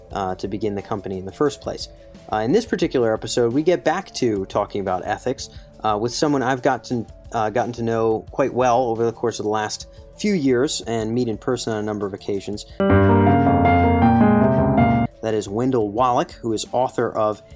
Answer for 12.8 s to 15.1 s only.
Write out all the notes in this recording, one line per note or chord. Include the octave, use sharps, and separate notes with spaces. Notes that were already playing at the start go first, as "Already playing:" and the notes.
Already playing: G3
G2
A#3
C#3 F5
F2 F5
F2 F5
A#3
A#2 G5
G#3
C3
C#2
A#2 F5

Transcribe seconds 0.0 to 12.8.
uh, to begin the company in the first place. Uh, in this particular episode, we get back to talking about ethics uh, with someone I've gotten, uh, gotten to know quite well over the course of the last few years and meet in person on a number of occasions.